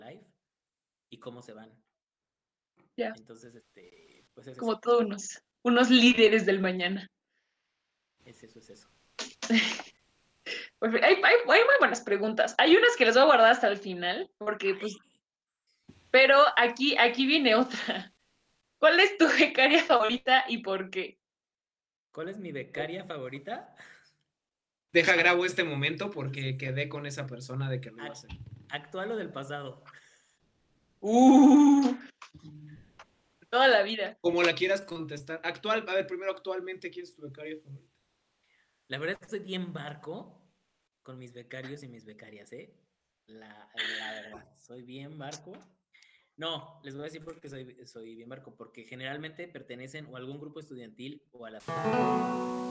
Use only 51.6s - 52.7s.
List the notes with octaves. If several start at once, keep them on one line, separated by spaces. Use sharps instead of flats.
E3
D#3
A3
B3
F#3